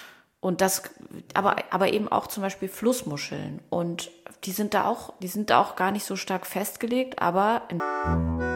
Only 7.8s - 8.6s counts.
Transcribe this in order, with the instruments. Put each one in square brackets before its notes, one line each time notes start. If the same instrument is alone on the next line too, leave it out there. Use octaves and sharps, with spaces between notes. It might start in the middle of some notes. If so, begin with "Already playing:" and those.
Already playing: [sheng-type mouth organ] D4 F#4 A4
[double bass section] E2
[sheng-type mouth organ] F#4 B4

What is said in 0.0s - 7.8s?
Und das, aber, aber eben auch zum Beispiel Flussmuscheln. Und die sind da auch, die sind da auch gar nicht so stark festgelegt, aber in